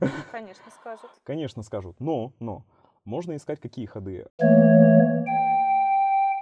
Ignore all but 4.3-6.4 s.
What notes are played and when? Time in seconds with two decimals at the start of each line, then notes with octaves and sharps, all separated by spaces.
4.41 E3 A3 A#3 C#5
5.27 G5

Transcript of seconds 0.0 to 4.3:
Конечно, скажут. Конечно, скажут. Но, но, можно искать какие ходы.